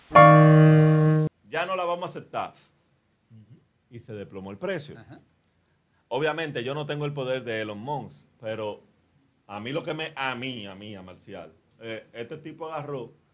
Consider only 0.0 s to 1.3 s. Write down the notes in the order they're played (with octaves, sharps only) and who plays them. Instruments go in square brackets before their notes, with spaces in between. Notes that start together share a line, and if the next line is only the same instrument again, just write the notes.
[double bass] D#3 [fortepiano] D5 F5 C#6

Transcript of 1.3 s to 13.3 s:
ya no la vamos a aceptar. Y se desplomó el precio. Ajá. Obviamente yo no tengo el poder de Elon Musk, pero a mí lo que me, a mí, a mí, a Marcial, eh, este tipo agarró,